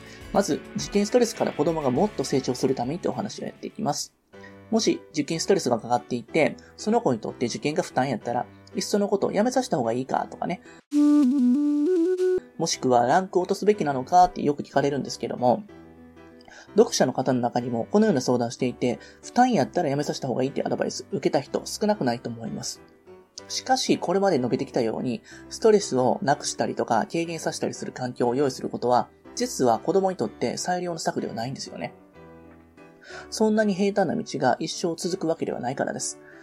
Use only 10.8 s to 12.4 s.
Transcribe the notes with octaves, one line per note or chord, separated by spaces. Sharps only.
D4
B3
D4
B3
D4
F#4
E4
F#4
F#4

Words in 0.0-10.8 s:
まず、受験ストレスから子供がもっと成長するためにってお話をやっていきます。もし、受験ストレスがかかっていて、その子にとって受験が負担やったら、いっそのことをやめさせた方がいいかとかね、